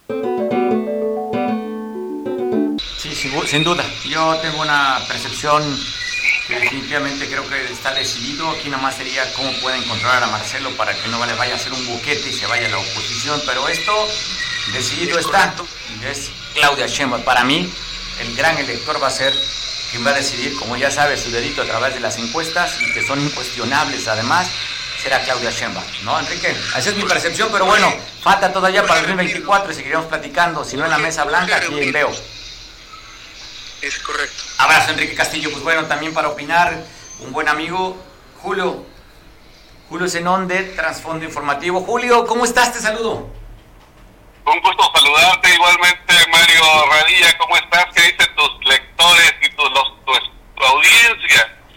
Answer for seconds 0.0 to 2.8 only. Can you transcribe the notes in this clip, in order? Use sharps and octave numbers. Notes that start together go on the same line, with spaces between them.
C4 A4
B3 F#4
A3 D5
G3 B3 F#4
A3 A4
D5
A4
F#5
G3 B3 F#5
A3 A4
D4
A4
F#4
D4
C4 F#4
B3 F#4
A3 D4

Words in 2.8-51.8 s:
Sí, sin duda. Yo tengo una percepción definitivamente creo que está decidido. Aquí nada más sería cómo puede encontrar a Marcelo para que no le vaya a hacer un buquete y se vaya a la oposición. Pero esto decidido está. Es Claudia Sheinbaum. Para mí, el gran elector va a ser quien va a decidir, como ya sabe, su dedito a través de las encuestas y que son incuestionables además. Será Claudia Sheinbaum, ¿no, Enrique? Esa es mi percepción, pero bueno, falta todavía para el 2024 y seguiremos platicando, si no en la mesa blanca, aquí en Veo. Es correcto. Abrazo, Enrique Castillo. Pues bueno, también para opinar, un buen amigo, Julio. Julio Zenón de Transfondo Informativo. Julio, ¿cómo estás? Te saludo. Un gusto saludarte igualmente, Mario Radilla. ¿Cómo estás? ¿Qué dicen tus lectores y tu, tu, audiencia